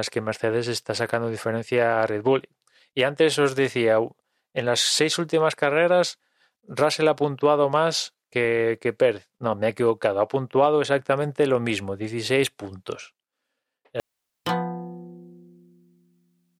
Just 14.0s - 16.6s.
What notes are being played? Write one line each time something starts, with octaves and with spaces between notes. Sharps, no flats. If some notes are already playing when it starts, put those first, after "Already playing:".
F3 B3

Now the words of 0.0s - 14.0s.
las que Mercedes está sacando diferencia a Red Bull. Y antes os decía, en las seis últimas carreras, Russell ha puntuado más que, que Pérez. No, me he equivocado. Ha puntuado exactamente lo mismo, 16 puntos en